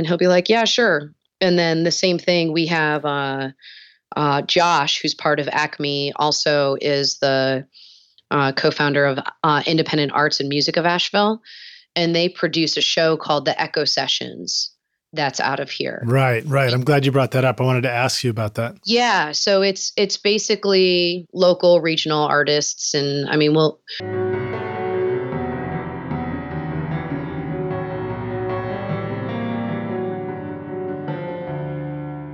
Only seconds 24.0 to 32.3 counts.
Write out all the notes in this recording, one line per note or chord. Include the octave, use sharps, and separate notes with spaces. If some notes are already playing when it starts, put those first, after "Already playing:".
Already playing: G#2 F#3
B2
C2
A3
F#3
B2
C3
E2
F1
E3
C3
E2
C#3
D#2
F1
E3
C#3
D#2
F#3
A2
B1
B1
F#3
A2
G3
E3
C3
A#3
G3
E3
F#3
D3
G2
G2
F#3
D3
F3
D3
D2